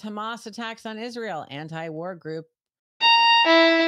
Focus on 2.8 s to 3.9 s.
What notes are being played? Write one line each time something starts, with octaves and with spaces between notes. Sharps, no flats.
A#5
E4